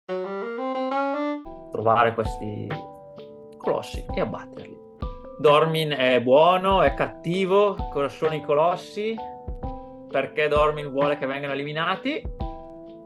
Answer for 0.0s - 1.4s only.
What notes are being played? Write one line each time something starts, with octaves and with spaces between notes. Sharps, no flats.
F#3
G3
A#3
C4
C4
C#4
D4